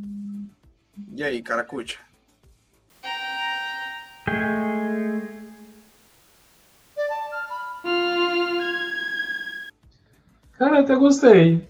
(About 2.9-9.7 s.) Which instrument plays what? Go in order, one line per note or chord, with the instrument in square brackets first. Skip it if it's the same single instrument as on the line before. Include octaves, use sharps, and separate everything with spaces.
[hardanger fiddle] G5 A#5
[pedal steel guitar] G#3 A3 G#4 G5
[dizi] D5
A5
F6
B5
[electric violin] F4 F6
G#6